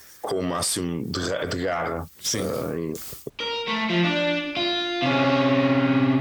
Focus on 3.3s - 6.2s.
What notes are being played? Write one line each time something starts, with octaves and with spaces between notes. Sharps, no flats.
A#4
A3
F3
D4
F4
C3 C#4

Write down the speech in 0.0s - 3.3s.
com o máximo de, de garra uh,